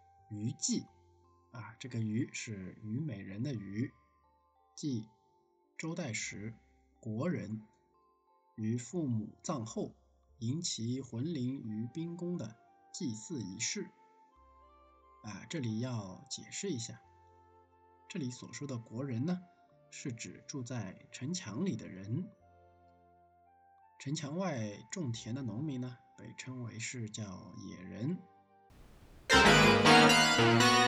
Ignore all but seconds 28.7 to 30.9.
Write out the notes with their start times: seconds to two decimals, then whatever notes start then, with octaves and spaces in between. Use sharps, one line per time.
29.30 C#2 C4 A4 A#4 C5
29.44 G#1 G#3 A#3 B4 D7
29.85 D#3 A#3 B3 C#4 D#4 F6
30.09 F5 B5 F#6
30.38 A#2
30.60 B3 F#4 F#6 A#6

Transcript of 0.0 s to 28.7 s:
虞姬，啊，这个虞是虞美人的虞，即周代时国人于父母葬后，迎其魂灵于冰宫的祭祀仪式。啊，这里要解释一下。这里所说的国人呢，是指住在城墙里的人。城墙外种田的农民呢，被称为是叫野人。